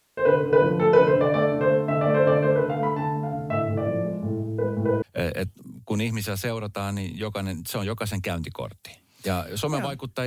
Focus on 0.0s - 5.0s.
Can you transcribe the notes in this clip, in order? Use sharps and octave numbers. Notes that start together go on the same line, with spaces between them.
C5
D3 B4
D3
B4
F3
A3 A4
B4
D3
C5
D3 D5
A3 D5
D3
C5
A3
D3 E5
D5
A3
C5
D3 D5
A3 C5
B4
D3
F5
A3 B5
D3 A5
A3
F5
D3
A2 E5
A2
D5
F3
G#3
A2
A2
G#3 B4
A2
B4